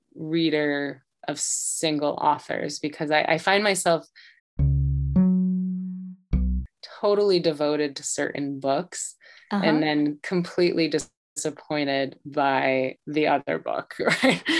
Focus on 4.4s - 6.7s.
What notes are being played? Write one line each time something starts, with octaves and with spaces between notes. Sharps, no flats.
C#2
F#3
B1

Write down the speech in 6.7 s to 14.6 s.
totally devoted to certain books uh-huh. and then completely disappointed by the other book, right?